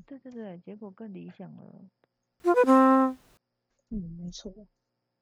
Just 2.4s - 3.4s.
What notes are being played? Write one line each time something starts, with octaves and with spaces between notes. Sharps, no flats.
F4
B4
C4